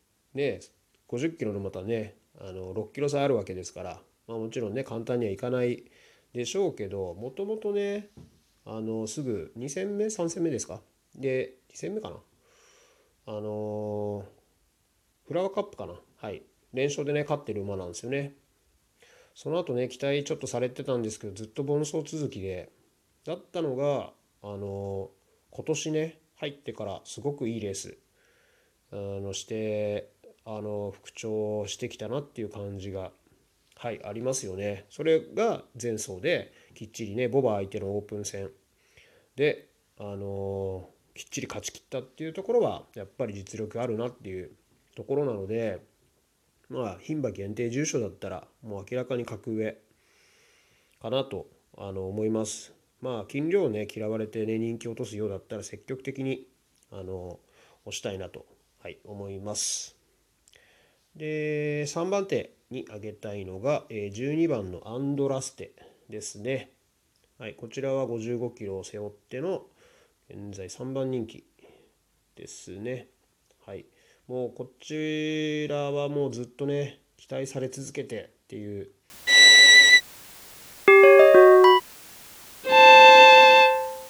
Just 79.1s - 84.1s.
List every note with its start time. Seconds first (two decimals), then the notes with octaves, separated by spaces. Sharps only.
79.31 B6
80.88 G4
81.03 C#5
81.19 D#5
81.35 F#4
81.64 B5
82.69 C5 A5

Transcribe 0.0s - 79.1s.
ね 50キロのまたねあの6キロ差あるわけですから、まあ、もちろんね簡単にはいかない でしょうけどもともとね あのすぐ2戦目3戦目ですか？で2戦目かな？あのフラワーカップかな？はい。連勝でね勝ってる馬なんですよね。その後ね期待ちょっとされてたんですけどずっと盆走続きで。だったのがあの今年ね入ってからすごくいいレースあのしてあの復調してきたなっていう感じがはいありますよね。それが前走できっちりねボバ相手のオープン戦であの、きっちり勝ちきったっていうところはやっぱり実力あるなっていうところなのでまあ牝馬限定重賞だったらもう明らかに格上かなとあの思います。まあ斤量ね嫌われてね人気落とすようだったら積極的にあの押したいなと、はい、思います。で3番手に挙げたいのが12番のアンドラステ ですね。はい、こちらは55キロを背負っての 現在3番人気 ですね。はい、もうこちらはもうずっとね期待され続けてっていう